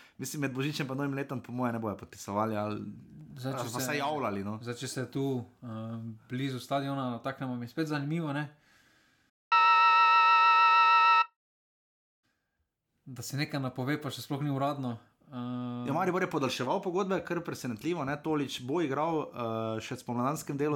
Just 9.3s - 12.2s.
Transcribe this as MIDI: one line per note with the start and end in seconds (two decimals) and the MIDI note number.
9.52 11.22 82
9.52 11.22 88